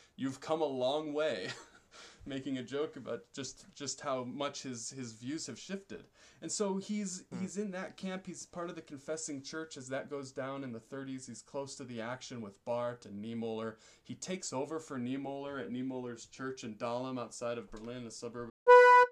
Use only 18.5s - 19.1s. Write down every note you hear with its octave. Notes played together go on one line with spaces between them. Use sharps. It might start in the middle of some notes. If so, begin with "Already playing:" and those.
B4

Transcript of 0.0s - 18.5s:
You've come a long way. making a joke about just just how much his his views have shifted. And so he's mm. he's in that camp. He's part of the confessing church as that goes down in the 30s. He's close to the action with Barth and Niemöller. He takes over for Niemöller at Niemöller's church in Dahlem outside of Berlin, a suburb